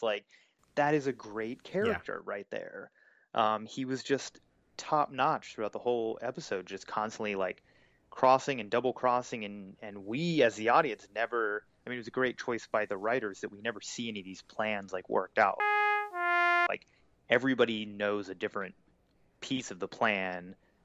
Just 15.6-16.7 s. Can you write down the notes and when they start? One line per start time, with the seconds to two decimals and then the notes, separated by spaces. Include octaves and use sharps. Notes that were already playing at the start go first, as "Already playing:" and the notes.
Already playing: G#4
16.13 F4